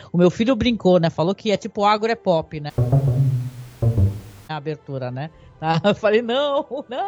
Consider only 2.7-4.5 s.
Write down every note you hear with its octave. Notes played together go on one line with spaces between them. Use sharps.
B2
C#3
B2
C#3
B2
A#2
G2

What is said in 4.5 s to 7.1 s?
A abertura, né? Tá? Eu falei, não, não.